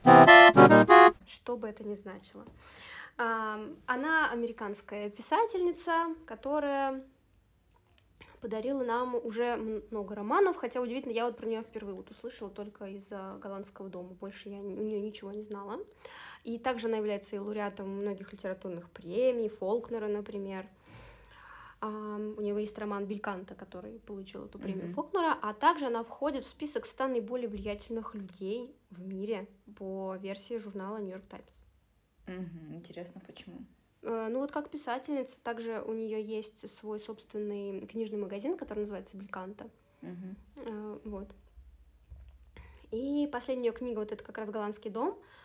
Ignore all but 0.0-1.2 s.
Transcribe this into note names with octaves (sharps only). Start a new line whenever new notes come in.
C3 E3 B3 C4
F4 D5 E5 A5 C6
B2 D3 G3 C#4
A#2 G3 D#4
F4 F#4 G#4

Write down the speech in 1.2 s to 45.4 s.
что бы это ни значило. Она американская писательница, которая подарила нам уже много романов, хотя удивительно, я вот про нее впервые вот услышала только из а, голландского дома, больше я у нее ничего не знала. И также она является и лауреатом многих литературных премий, Фолкнера, например. У нее есть роман Бельканта, который получил эту премию Мгм. Фолкнера, а также она входит в список 100 наиболее влиятельных людей в мире по версии журнала Нью-Йорк Таймс. Интересно, почему? Э, Ну вот как писательница, также у нее есть свой собственный книжный магазин, который называется Бельканта. Э, Вот. И последняя ее книга, вот это как раз «Голландский дом»,